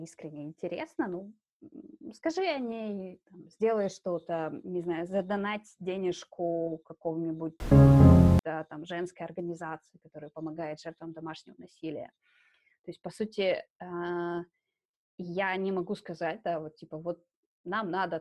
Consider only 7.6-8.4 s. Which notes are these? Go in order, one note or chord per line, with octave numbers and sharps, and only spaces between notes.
D#2 C#3 G#3 C#4
F2 C3 F3 G#3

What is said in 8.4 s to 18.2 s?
да, там, женской организации, которая помогает жертвам домашнего насилия. То есть, по сути, э, я не могу сказать, да, вот, типа, вот нам надо